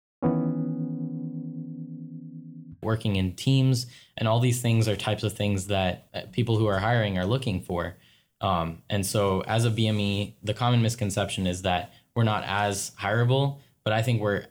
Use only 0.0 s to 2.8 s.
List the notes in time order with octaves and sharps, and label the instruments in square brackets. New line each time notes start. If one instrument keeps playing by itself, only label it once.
[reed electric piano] D#3 E3 B3 C#4